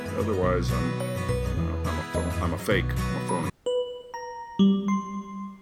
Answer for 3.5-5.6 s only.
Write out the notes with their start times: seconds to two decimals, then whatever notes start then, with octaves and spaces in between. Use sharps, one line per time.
3.66 B4
4.14 A#5
4.59 G3
4.88 C6